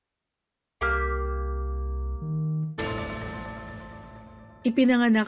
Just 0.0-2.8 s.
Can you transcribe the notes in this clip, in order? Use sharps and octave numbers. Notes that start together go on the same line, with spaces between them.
C2 A#3 G4 F6
D#3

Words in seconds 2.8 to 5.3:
Ipinanganak